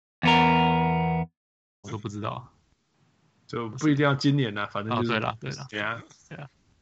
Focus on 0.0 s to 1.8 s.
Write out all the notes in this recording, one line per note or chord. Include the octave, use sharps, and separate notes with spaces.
E2 B3 A#4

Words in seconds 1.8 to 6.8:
我都不知道，就不一定要今年了，反正就是、哦、对了，对了，对啊，对啊，